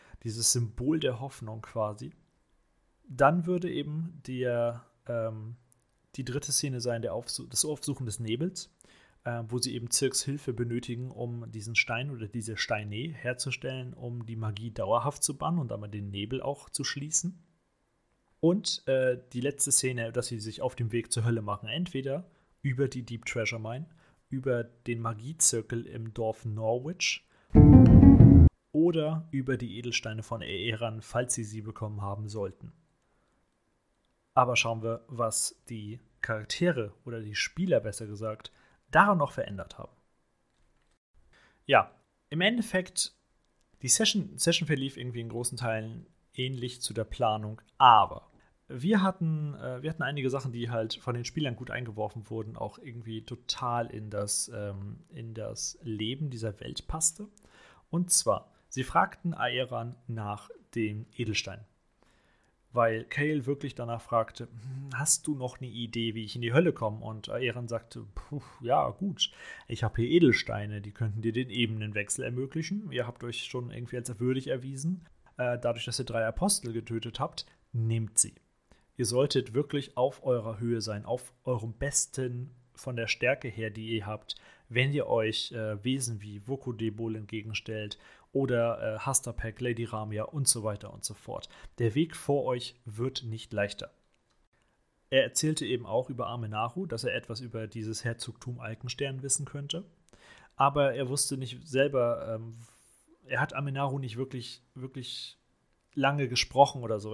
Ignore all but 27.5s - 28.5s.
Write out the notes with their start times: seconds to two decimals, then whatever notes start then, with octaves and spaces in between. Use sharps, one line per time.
27.55 E1 F#2 A2 D3
27.73 G2 A#2 F#3 C4
27.87 D#1 G#1 F2 A#3
28.01 F1 G2 A#3 C#4
28.20 A#2 C#3 E3 G#3
28.31 E2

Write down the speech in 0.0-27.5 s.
dieses Symbol der Hoffnung quasi. Dann würde eben der, ähm, die dritte Szene sein, der Aufsuch, das Aufsuchen des Nebels, äh, wo sie eben Zirks Hilfe benötigen, um diesen Stein oder diese Steine herzustellen, um die Magie dauerhaft zu bannen und damit den Nebel auch zu schließen. Und äh, die letzte Szene, dass sie sich auf dem Weg zur Hölle machen, entweder über die Deep Treasure Mine, über den Magiezirkel im Dorf Norwich